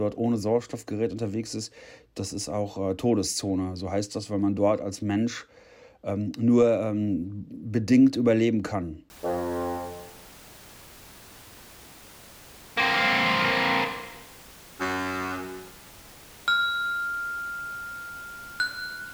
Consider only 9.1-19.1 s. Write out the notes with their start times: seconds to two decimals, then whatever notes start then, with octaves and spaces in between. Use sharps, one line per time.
9.24 F2
12.77 A#3 C4
14.80 F#2
16.48 F6
18.60 F#6